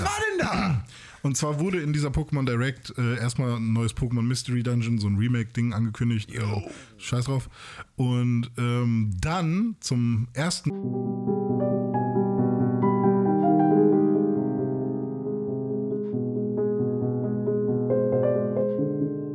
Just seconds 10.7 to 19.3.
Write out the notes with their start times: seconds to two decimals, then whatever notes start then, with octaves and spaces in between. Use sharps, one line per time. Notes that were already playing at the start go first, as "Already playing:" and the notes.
Already playing: G3 G4
10.83 B2
10.93 G4
11.05 G3
11.27 G3 G#4
11.49 B2
11.60 D5
11.71 G3
11.94 B2 G#5
12.15 G3
12.38 B2
12.60 B2
12.82 G3 B5
13.03 G3 G5
13.25 D#3 G5
13.43 F5
13.48 D#3
13.59 G5
13.70 G#3
13.76 G#4
13.92 G#3 G4
14.15 G#3
14.36 C3
14.58 C3
14.81 G#3
15.03 D#3
15.25 G#3
15.47 C3
15.70 G#3
15.91 G#3
16.13 B2
16.35 G#3
16.57 G#3 G#4
16.79 B2
17.01 B2
17.24 G#3
17.46 G#3
17.68 B2
17.90 G#3 C5
18.12 B2 C5
18.23 D5
18.35 G#3
18.56 G#3 C5
18.78 D3
19.01 D3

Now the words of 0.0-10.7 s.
wieder. war denn da? Und zwar wurde in dieser Pokémon Direct äh, erstmal ein neues Pokémon Mystery Dungeon, so ein Remake-Ding angekündigt. Äh, scheiß drauf. Und ähm, dann, zum ersten